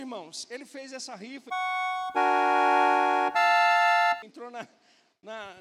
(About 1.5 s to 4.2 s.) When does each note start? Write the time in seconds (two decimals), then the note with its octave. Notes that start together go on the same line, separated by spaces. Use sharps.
1.51 F#5 C#6
2.15 D4 F#4 A#4 G#5
3.35 F5 A5 E6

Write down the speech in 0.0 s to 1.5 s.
irmãos, ele fez essa rifa,